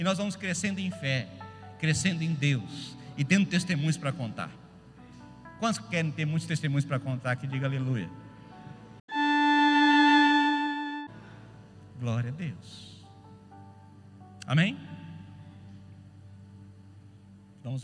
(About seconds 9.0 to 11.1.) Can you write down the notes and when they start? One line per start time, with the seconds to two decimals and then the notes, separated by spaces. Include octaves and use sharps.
9.12 D4 A5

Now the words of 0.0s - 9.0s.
nós vamos crescendo em fé, crescendo em Deus e tendo testemunhos para contar. Quantos querem ter muitos testemunhos para contar que diga aleluia?